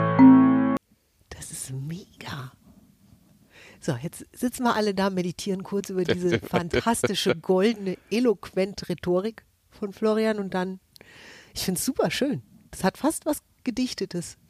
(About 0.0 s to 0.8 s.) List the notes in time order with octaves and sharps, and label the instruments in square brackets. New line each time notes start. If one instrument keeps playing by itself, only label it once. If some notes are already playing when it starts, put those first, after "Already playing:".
Already playing: [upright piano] A2 E3
[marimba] C4